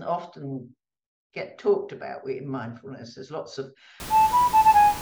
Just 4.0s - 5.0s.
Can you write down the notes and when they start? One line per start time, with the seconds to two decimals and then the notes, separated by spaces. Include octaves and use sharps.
4.11 A5
4.32 B5
4.53 A5
4.65 A5
4.74 G#5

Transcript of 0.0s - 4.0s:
often get talked about in mindfulness. There's lots of